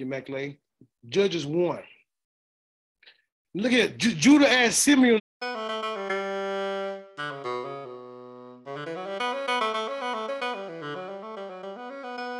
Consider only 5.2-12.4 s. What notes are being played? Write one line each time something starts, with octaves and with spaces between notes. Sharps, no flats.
B3
A3
A3
A3
G3
G3
D3
C#3
B2
C#3
B2
C#3
D3
E3
F#3
G3
B3
C#4
B3
A3
A3
C#4
B3
A3
C#4
B3
G3
E3
D3
F#3
G3
A3
G3
F#3
G3
B3
C#4
B3
B3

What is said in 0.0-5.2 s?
McLean. Judges one. Look at. Ju- Judah asked Simeon